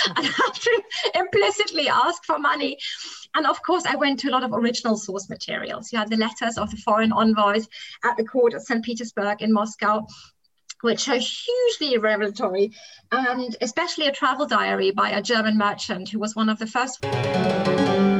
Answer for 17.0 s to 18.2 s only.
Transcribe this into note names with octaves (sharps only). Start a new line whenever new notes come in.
C#3
B2
C#3
F#3 A3
F#3
E3 G3
D3 F#3
C#4
G3 B3